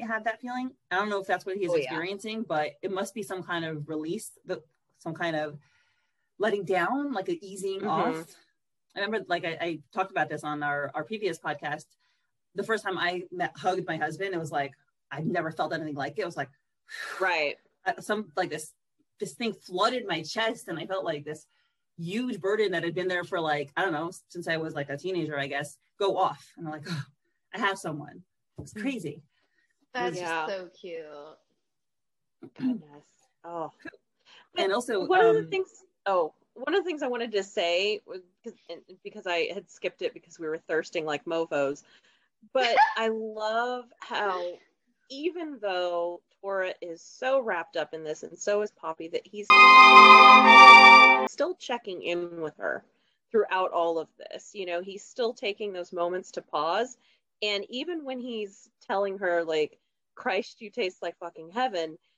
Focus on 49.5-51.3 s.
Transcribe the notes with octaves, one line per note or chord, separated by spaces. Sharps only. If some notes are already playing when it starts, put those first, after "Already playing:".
Already playing: A3 C4 G4 C6 D#6
A#5 D6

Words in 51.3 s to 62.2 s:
still checking in with her throughout all of this. You know he's still taking those moments to pause. And even when he's telling her like christ you taste like fucking heaven